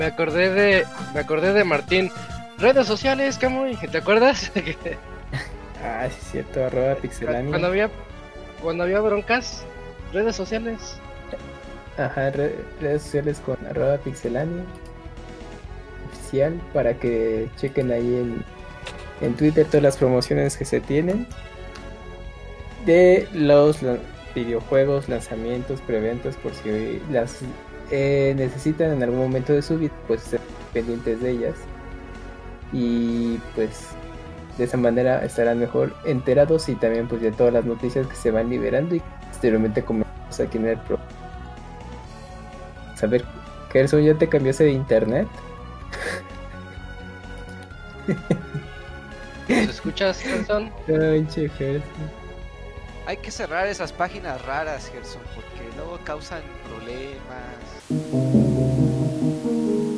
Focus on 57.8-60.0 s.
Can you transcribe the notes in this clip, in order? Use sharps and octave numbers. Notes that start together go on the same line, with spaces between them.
D#3
C3
D2
C3
D#3
D#3
D#3
A#3
G#3